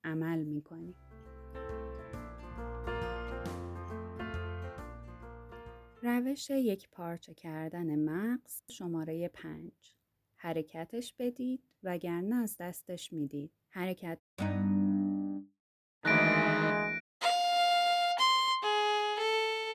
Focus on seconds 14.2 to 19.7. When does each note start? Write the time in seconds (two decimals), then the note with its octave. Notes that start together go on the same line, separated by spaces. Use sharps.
14.38 G2 B3 D#4
16.05 D2 D#3 E3 G#3 A#3 F#6 A#6 D7
17.21 F5
18.18 C6
18.62 G#4
19.18 A4